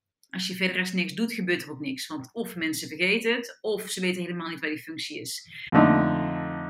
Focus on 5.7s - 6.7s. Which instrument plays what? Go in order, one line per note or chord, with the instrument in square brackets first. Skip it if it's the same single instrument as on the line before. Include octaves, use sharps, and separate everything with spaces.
[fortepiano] F2 D3 A3 D#4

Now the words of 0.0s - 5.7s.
als je verder rest niks doet, gebeurt er ook niks. Want of mensen vergeten het, of ze weten helemaal niet waar die functie is.